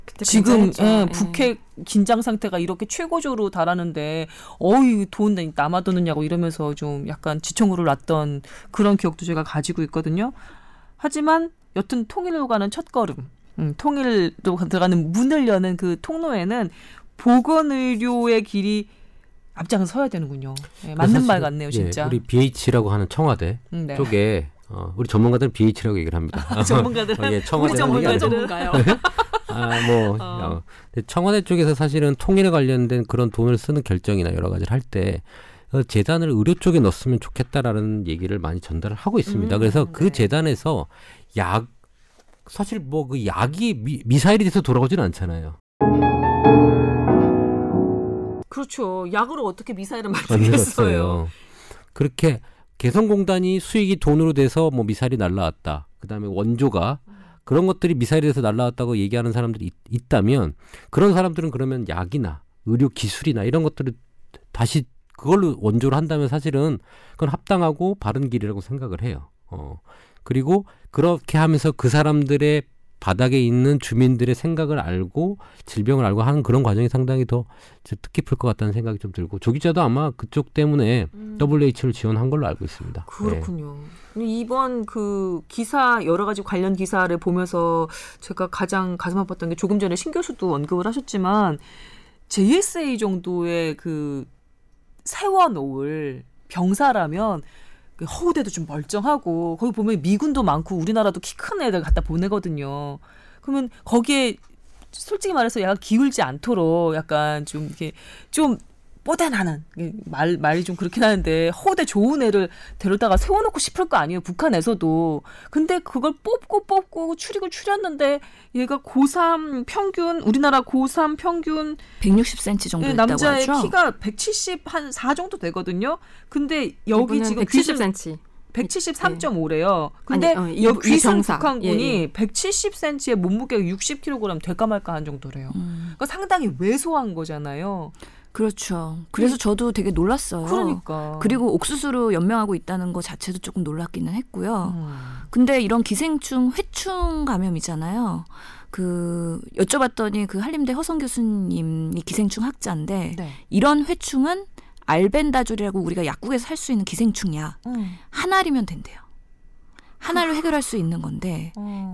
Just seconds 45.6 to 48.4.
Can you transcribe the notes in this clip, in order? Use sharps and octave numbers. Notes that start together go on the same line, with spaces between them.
E1 D2 D3 G#3 G#5
G#5
A5
E1 D2 D3 G#3 G#5
A1 G#2 F#3 B3
A1 G#2 F#3 B3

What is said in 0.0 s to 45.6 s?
지금 예, 예, 북핵 긴장 상태가 이렇게 최고조로 달하는데 어이 돈 남아 도느냐고 이러면서 좀 약간 지청으로 놨던 그런 기억도 제가 가지고 있거든요. 하지만 여튼 통일로 가는 첫걸음, 음, 통일로 들어가는 문을 여는 그 통로에는 보건의료의 길이 앞장을 서야 되는군요. 예, 맞는 말 같네요, 진짜. 예, 우리 BH라고 하는 청와대 음, 네. 쪽에 어, 우리 전문가들은 BH라고 얘기를 합니다. 아, 전문가들은 어, 예, 청와대 전문가 전문가요. 아, 뭐 어. 어. 청와대 쪽에서 사실은 통일에 관련된 그런 돈을 쓰는 결정이나 여러 가지를 할때 어, 재단을 의료 쪽에 넣었으면 좋겠다라는 얘기를 많이 전달을 하고 있습니다. 음, 그래서 그 네. 재단에서 약 사실 뭐 그 약이 미, 미사일이 돼서 돌아오지는 않잖아요.